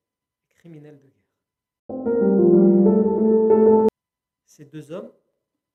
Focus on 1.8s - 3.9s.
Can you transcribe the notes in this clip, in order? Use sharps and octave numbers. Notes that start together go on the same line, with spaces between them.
C4 C5
A#3 A#4
G3 G4
F3 F4
G3 G4
A3 A4
A3 A4
A3 A4
A3 A4
A3 A4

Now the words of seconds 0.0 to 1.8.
et criminels de guerre